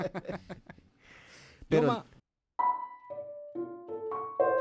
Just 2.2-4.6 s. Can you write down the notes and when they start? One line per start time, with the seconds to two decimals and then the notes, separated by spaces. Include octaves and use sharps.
2.59 B5
3.10 D5
3.55 F4
3.88 A4
4.11 C#6
4.40 C5